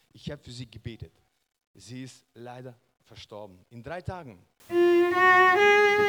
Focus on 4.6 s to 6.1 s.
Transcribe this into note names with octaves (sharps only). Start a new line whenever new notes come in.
F4
F#4
G#4